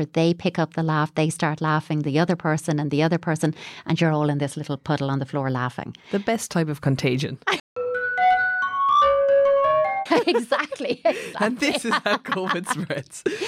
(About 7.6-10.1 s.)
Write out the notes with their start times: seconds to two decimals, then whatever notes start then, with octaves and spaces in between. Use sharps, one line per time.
7.76 B4
7.95 F#6
8.18 F#5
8.30 F#6
8.62 C#6
8.89 D6
9.02 C#5
9.29 C#5
9.45 C#6
9.64 D#5
9.84 G5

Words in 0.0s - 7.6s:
They pick up the laugh, they start laughing, the other person and the other person, and you're all in this little puddle on the floor laughing. the best type of contagion.